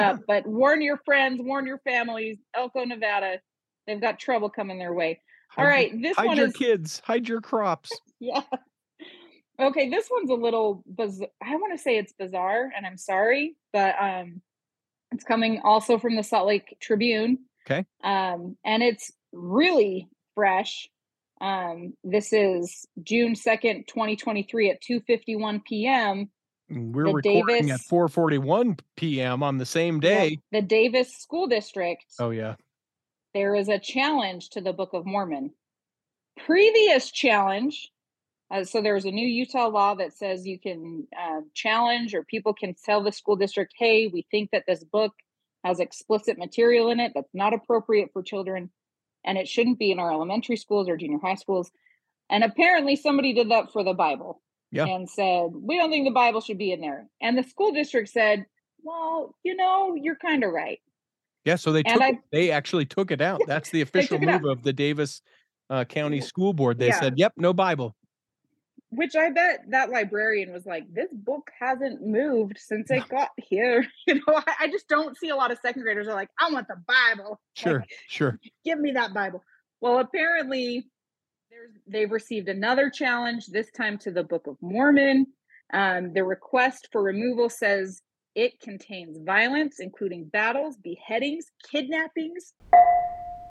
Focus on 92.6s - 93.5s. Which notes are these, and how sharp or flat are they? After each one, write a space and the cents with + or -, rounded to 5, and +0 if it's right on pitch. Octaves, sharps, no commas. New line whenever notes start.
F5 +20